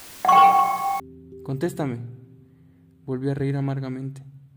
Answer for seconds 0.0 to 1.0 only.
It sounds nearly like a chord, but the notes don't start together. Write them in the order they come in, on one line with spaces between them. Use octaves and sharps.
F#5 C#6 G5